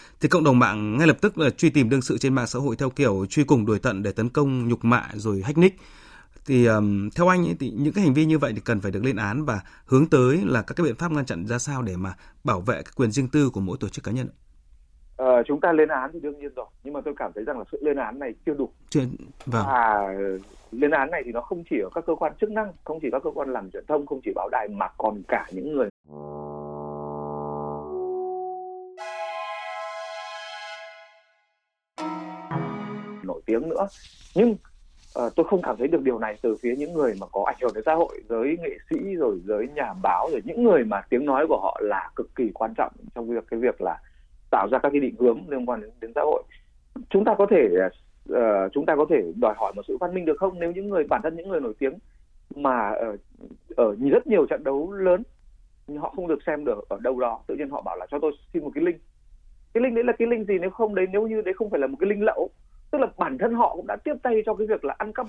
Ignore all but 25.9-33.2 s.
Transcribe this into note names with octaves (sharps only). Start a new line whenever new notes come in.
D2
F#4
E5 F#5 G#5 C6
F3 D#4 E4 F#5 A#5
C#3 E3 G#3 B3 D6